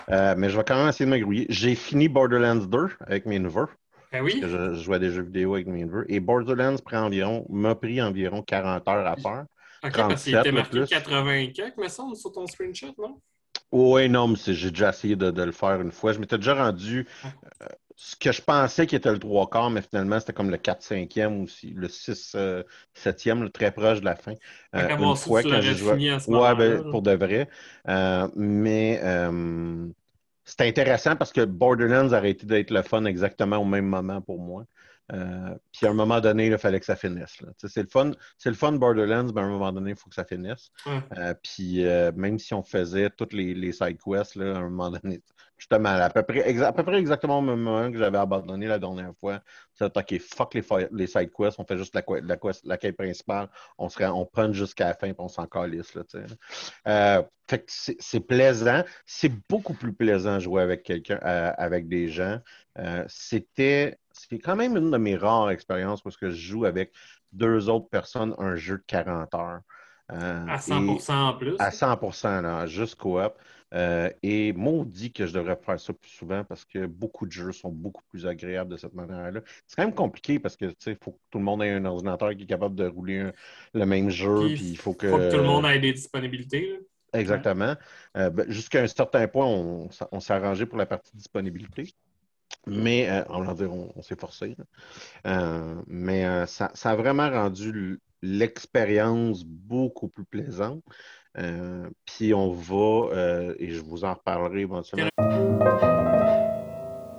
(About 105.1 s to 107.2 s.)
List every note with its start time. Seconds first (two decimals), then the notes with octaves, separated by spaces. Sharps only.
105.18 A2 D#5
105.35 G3
105.50 A2
105.61 D#5
105.66 F#3 C5
105.82 E2 D#5
105.98 E2 D#5
106.06 E5
106.13 A3 D#5
106.21 E5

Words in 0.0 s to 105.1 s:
Mais je vais quand même essayer de me grouiller. J'ai fini Borderlands 2 avec mes neveux, Ben parce oui. que je, je jouais à des jeux vidéo avec mes neveux, et Borderlands prend environ, m'a pris environ 40 heures à faire. OK, parce qu'il 37, était marqué plus. 80 quelques, me semble, sur ton screenshot, non? Oui, non, mais j'ai déjà essayé de, de le faire une fois. Je m'étais déjà rendu euh, ce que je pensais qui était le trois quarts, mais finalement, c'était comme le 4-5e ou le 6-7e, le très proche de la fin. Euh, une fois j'ai joué. fini à ce Ouais, moment-là. ben, pour de vrai. Euh, mais euh, c'était intéressant parce que Borderlands a arrêté d'être le fun exactement au même moment pour moi. Euh, puis à un moment donné, il fallait que ça finisse. C'est le fun, c'est le fun Borderlands, mais à un moment donné, il faut que ça finisse. Euh, puis euh, même si on faisait toutes les, les side quests, là, à un moment donné, justement, à peu près, à peu près exactement au même moment que j'avais abandonné la dernière fois, c'est OK, fuck les, side quests, on fait juste la, que- la, quest- la quête principale, on, se on punch jusqu'à la fin, puis on s'en calisse. Là. Euh, fait que c'est c'est plaisant. C'est beaucoup plus plaisant de jouer avec quelqu'un, euh, avec des gens. Euh, C'était, c'est quand même une de mes rares expériences parce que je joue avec deux autres personnes un jeu de 40 heures. Euh, À et- 100% en plus. à 100 là, juste coop. Euh, et maudit que je devrais faire ça plus souvent parce que beaucoup de jeux sont beaucoup plus agréables de cette manière-là. C'est quand même compliqué parce que, tu sais, il faut que tout le monde ait un ordinateur qui est capable de rouler un- le même jeu, Puis, il faut que... Faut que tout le monde ait des disponibilités. là. Exactement. Euh, ben, jusqu'à un certain point, on s'est arrangé pour la partie disponibilité. Mais, euh, on va dire, on, on s'est forcé. Euh, mais euh, ça, ça a vraiment rendu l'expérience beaucoup plus plaisante. Euh, puis on va, et je vous en reparlerai Tes éventuellement.